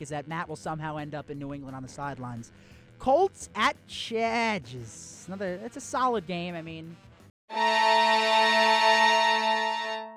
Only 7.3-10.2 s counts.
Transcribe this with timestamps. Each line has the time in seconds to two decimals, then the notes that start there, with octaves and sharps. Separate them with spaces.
7.53 A3 A5 A#5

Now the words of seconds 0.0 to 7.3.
Is that Matt will somehow end up in New England on the sidelines. Colts at Chargers. Another. It's a solid game. I mean,